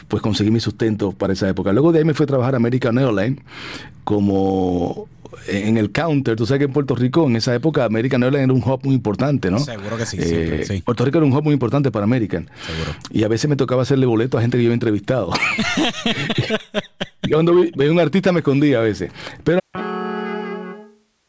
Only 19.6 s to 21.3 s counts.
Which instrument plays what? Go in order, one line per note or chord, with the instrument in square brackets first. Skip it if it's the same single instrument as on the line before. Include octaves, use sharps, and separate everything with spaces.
[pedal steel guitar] F#3 [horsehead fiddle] A3 G#4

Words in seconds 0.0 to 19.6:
pues conseguí mi sustento para esa época. Luego de ahí me fui a trabajar a American Airlines como en el counter, tú sabes que en Puerto Rico en esa época American Airlines era un hub muy importante, ¿no? Seguro que sí, eh, sí. Puerto Rico era un hub muy importante para American. Seguro. Y a veces me tocaba hacerle boleto a gente que yo había entrevistado. Yo cuando veía un artista me escondía a veces. Pero